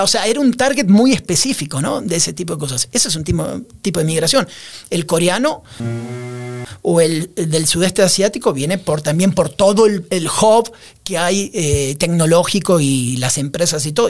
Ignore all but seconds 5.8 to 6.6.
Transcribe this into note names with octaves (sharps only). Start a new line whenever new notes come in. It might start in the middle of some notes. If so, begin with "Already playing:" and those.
Already playing: A#2
B2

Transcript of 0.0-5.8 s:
O sea, era un target muy específico, ¿no? De ese tipo de cosas. Ese es un tipo, de migración. El coreano